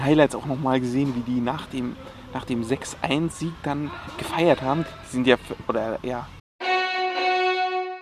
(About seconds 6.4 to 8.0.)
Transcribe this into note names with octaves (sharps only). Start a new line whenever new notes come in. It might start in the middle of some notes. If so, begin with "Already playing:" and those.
F#4
F#4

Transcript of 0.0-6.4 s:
Highlights auch nochmal gesehen, wie die nach dem nach dem 6-1-Sieg dann gefeiert haben. Die sind ja, oder ja,